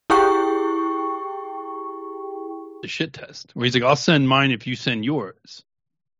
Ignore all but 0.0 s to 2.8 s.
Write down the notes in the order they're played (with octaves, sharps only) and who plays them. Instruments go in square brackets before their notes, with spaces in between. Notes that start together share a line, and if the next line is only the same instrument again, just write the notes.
[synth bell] E4 G4 G#4 G5 C#6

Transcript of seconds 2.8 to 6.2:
a shit test, where he's like, "I'll send mine if you send yours,"